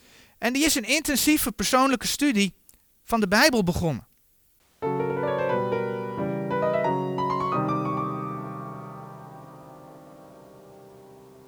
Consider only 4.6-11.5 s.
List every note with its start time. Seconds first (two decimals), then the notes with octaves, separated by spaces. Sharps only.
4.82 C#3 F#3 A4
4.99 A#4
5.10 A#4
5.16 B4
5.23 D5
5.27 C#5
5.38 C5
5.49 B2 G3 B4
5.72 A#4
6.17 C#3 E3 G3
6.51 B4
6.62 D#5
6.73 E5
6.84 C#3 F#3 A#5
7.18 B5
7.30 C6
7.40 C#6
7.52 C3 D#3 G3 D#6
7.69 D6
7.85 C#6
7.97 D6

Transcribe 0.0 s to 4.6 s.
en die is een intensieve persoonlijke studie van de Bijbel begonnen.